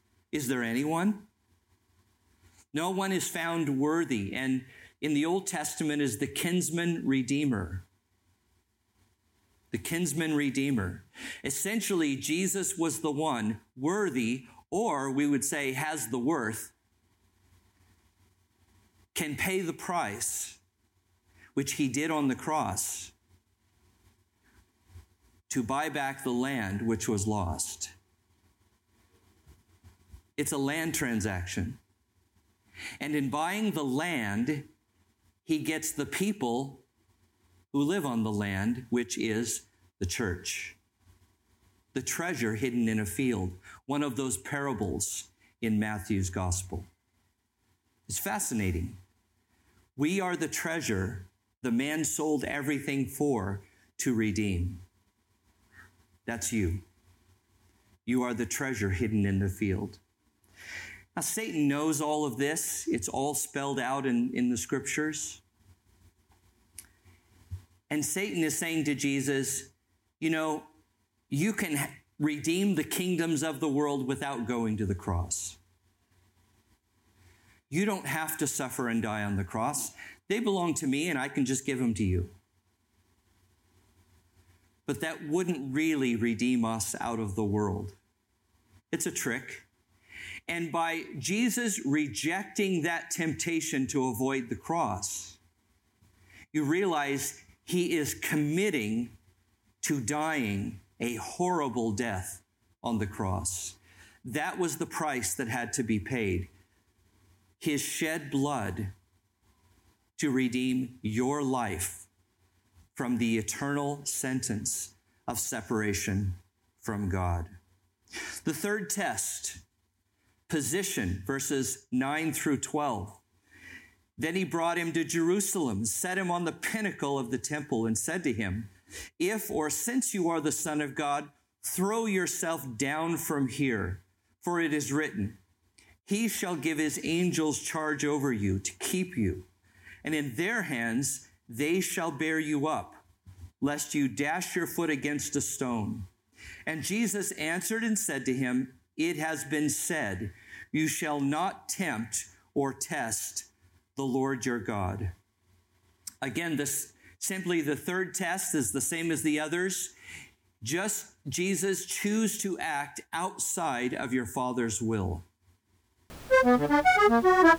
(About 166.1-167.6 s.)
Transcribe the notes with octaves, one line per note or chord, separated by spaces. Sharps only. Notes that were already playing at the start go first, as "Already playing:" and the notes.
C5
B3
D3
D4
F#5
G#4
A#3
F#4
E4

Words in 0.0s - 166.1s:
Is there anyone? No one is found worthy. And in the Old Testament is the kinsman redeemer. The kinsman redeemer. Essentially, Jesus was the one worthy, or we would say has the worth, can pay the price, which he did on the cross, to buy back the land which was lost. It's a land transaction. And in buying the land, he gets the people who live on the land, which is the church. The treasure hidden in a field, one of those parables in Matthew's gospel. It's fascinating. We are the treasure the man sold everything for to redeem. That's you. You are the treasure hidden in the field. Now, Satan knows all of this. It's all spelled out in, in the scriptures. And Satan is saying to Jesus, you know, you can redeem the kingdoms of the world without going to the cross. You don't have to suffer and die on the cross. They belong to me, and I can just give them to you. But that wouldn't really redeem us out of the world. It's a trick. And by Jesus rejecting that temptation to avoid the cross, you realize he is committing to dying a horrible death on the cross. That was the price that had to be paid. His shed blood to redeem your life from the eternal sentence of separation from God. The third test position, verses 9 through 12. Then he brought him to Jerusalem, set him on the pinnacle of the temple, and said to him, If or since you are the Son of God, throw yourself down from here, for it is written, He shall give his angels charge over you to keep you, and in their hands they shall bear you up, lest you dash your foot against a stone. And Jesus answered and said to him, It has been said, You shall not tempt or test the Lord your God. Again, this simply the third test is the same as the others. Just Jesus choose to act outside of your Father's will.